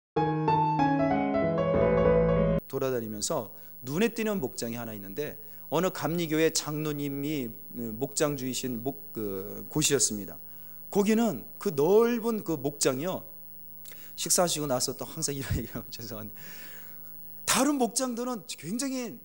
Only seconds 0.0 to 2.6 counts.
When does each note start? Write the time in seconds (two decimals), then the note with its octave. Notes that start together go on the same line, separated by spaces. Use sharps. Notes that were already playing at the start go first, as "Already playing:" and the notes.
0.16 D#3 G#5
0.48 D#3 A5
0.79 C#4 G#5
0.99 E5
1.11 G#3 F#5
1.34 E5
1.42 E3
1.58 C#5
1.74 A1
1.81 B4
1.97 C#5
2.05 A1 B4
2.29 C#5
2.36 G#3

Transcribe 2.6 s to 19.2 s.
돌아다니면서 눈에 띄는 목장이 하나 있는데 어느 감리교회 장로님이 목장주이신 목, 그, 곳이었습니다. 거기는 그 넓은 그 목장이요. 식사하시고 나서 또 항상 이런 얘기하면 죄송한데 다른 목장들은 굉장히